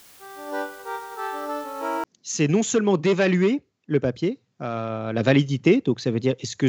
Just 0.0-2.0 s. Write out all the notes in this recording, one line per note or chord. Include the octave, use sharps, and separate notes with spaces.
G4
D4
G4 B4
G4
G4 A#4
G4
G4 A4
D4
A4
C#4
E4 A#4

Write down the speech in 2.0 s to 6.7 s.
c'est non seulement d'évaluer le papier, euh, la validité, donc ça veut dire est-ce que